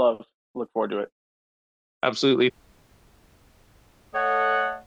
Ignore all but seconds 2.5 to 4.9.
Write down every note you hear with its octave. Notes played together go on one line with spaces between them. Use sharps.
A3 A4 C#5 D#5 F#5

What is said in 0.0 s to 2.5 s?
love. Look forward to it. Absolutely.